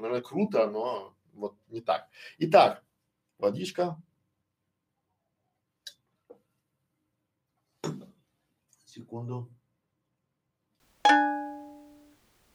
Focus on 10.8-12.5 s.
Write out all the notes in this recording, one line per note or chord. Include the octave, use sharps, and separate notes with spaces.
D4 G#5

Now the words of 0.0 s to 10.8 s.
наверное, круто, но вот не так. Итак, водичка, Секунду.